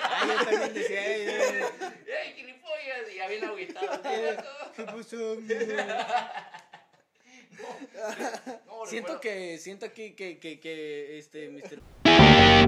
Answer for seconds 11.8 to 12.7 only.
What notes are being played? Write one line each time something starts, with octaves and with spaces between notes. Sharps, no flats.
E4 G#4
D2 A#3 G4
F#1